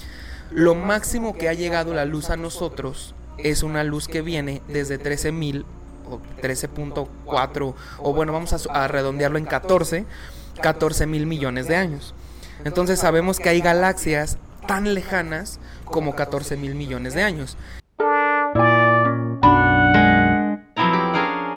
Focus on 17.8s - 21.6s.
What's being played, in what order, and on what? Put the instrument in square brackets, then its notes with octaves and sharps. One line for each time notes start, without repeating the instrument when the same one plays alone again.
[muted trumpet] D4 [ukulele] A4 A#4
[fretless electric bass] A#2 [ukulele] E4 G#5 [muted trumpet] D5
[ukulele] C#4 D#5
[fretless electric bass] B1 F#2 [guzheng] D4 [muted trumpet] F#5 [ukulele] B5
[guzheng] G#3 [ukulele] A#4 D#5
[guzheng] F2 F#3 B3 C4 E4 A#5
G4
C#4 D4 G#4 A#4 F5 F#5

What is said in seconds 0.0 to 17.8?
lo máximo que ha llegado la luz a nosotros es una luz que viene desde 13.000 o 13.4 o bueno, vamos a, a redondearlo en 14, 14 mil millones de años. Entonces sabemos que hay galaxias tan lejanas como 14 mil millones de años.